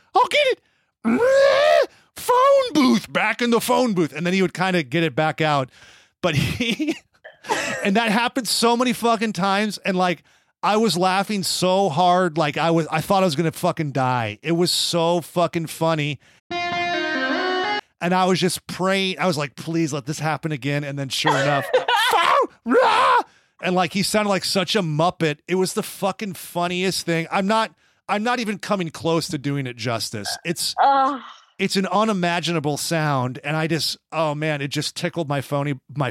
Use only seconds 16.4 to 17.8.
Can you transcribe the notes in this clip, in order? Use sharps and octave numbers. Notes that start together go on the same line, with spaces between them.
F4
F4
D#4
C4
F#4
G#4